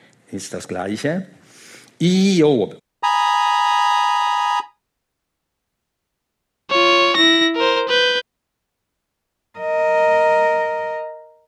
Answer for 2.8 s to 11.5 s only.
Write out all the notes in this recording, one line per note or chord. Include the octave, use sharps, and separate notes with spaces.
G#5 A#5 B5 D#6
F4 C#5
E4 A#6
A#4 C5
B4 G6
A#4 D#5